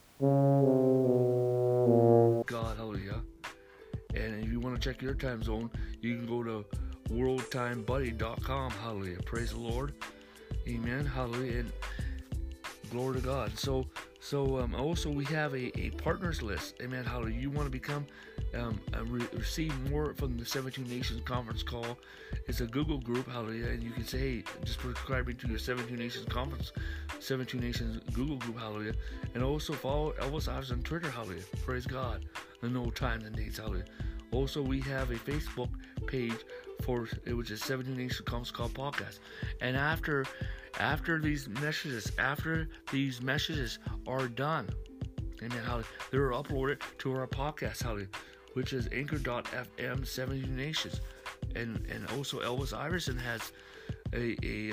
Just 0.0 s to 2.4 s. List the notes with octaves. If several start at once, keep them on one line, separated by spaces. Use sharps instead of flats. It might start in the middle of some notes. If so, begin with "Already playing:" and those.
C#3
C3
B2
A#2